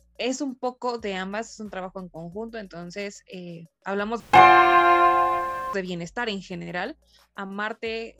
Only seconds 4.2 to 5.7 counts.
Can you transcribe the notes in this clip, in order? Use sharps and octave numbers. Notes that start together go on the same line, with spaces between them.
F4 C5 D5 F#5 G#5 C6